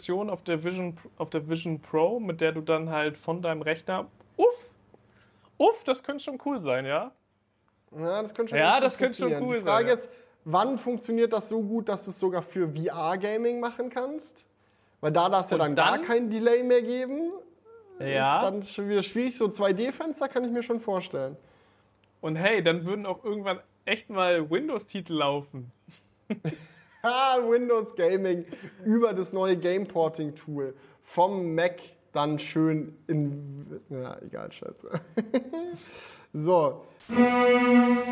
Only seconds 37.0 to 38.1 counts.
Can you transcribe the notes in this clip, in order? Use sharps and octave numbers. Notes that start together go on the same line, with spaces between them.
B3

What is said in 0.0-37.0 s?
der Vision auf der Vision Pro, mit der du dann halt von deinem Rechner uff uff, das könnte schon cool sein, ja? Ja, das könnte schon, ja, das könnte schon cool Die Frage sein, ist, wann funktioniert das so gut, dass du es sogar für VR Gaming machen kannst? Weil da darf es ja dann, dann, gar kein Delay mehr geben. Ja. Ist dann schon wieder schwierig. So 2D-Fenster kann ich mir schon vorstellen. Und hey, dann würden auch irgendwann echt mal Windows-Titel laufen. Windows Gaming über das neue Game Porting Tool vom Mac dann schön in. Ja, egal, scheiße. so,